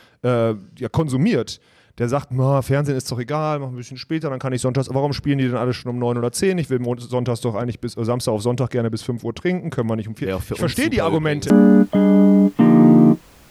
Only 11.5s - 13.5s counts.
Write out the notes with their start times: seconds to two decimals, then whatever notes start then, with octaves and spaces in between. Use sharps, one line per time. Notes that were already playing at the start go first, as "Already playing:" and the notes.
Already playing: G3 A#3 D4 G#4 D5
11.93 G3 D4 G#4 D#5
12.59 D3 F3 A#3 D#4 G4